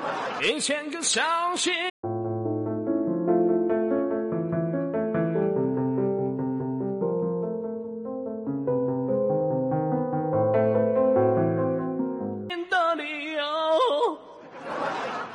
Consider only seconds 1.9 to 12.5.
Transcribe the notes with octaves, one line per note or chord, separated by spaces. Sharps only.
A2 F4
A2
A3 D#4
A3
C#4 E4
F3
A3 F4
A3
A3
C#4
A3
E3
E3
C#4
A3
E3
G3 A4
C3
C3
G3
C3
C3
C3
G3
F3 A#4
F3
A3
A3
A3
C4
A3
C#3
C3 B4
C3
G#3 C5
D#3
C3
D#3
B3 B4
D#3
B4
A2 C5
A3
A3 B4
C4
A2 F#4
E3
C4
C4
A#3
G#2